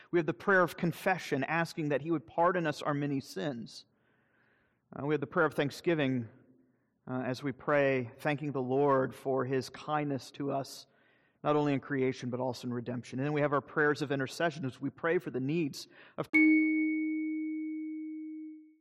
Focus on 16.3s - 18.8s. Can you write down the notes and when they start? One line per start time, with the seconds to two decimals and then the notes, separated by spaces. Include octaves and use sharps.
16.33 D#4 C#7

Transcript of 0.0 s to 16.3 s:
We have the prayer of confession, asking that he would pardon us our many sins. Uh, we have the prayer of thanksgiving uh, as we pray, thanking the Lord for his kindness to us, not only in creation, but also in redemption. And then we have our prayers of intercession as we pray for the needs of